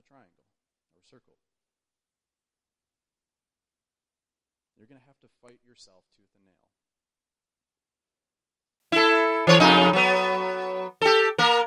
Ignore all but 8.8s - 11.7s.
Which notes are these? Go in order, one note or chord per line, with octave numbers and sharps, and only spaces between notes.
E4 A4
E3 C#5
F2 C#3 D#4
F#3 B3
G4 A4
A#3 A#4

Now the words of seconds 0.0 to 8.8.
triangle or a circle. You're going to have to fight yourself tooth and nail.